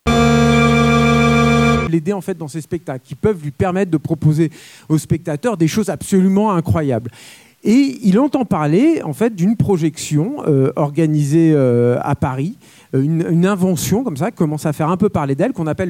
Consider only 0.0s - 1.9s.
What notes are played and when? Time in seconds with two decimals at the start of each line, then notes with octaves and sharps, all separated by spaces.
0.06 D2 A#3 D6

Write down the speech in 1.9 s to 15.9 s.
l'aider en fait dans ses spectacles, qui peuvent lui permettre de proposer aux spectateurs des choses absolument incroyables. Et il entend parler en fait d'une projection euh, organisée euh, à Paris, une, une, invention comme ça, qui commence à faire un peu parler d'elle, qu'on appelle